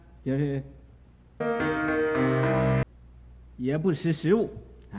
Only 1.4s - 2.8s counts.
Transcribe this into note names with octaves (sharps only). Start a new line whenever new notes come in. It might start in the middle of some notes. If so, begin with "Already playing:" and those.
Already playing: D#3 A#3 D#4
D#3
D#3
C3
C2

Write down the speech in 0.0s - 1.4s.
就是。